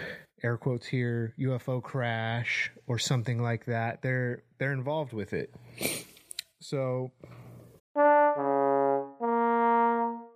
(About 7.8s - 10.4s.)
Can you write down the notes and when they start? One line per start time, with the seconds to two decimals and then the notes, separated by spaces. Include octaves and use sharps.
7.96 D4
8.37 C#3
9.21 A#3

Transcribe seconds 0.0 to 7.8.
air quotes here ufo crash or something like that they're they're involved with it. So